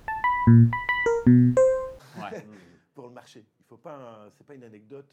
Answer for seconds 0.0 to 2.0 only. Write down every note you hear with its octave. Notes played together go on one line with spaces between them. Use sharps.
A5
B5
A#2
B5
B5
A#4
B2
C5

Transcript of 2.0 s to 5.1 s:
Ouais, pour le marché. Il faut pas, c'est pas une anecdote.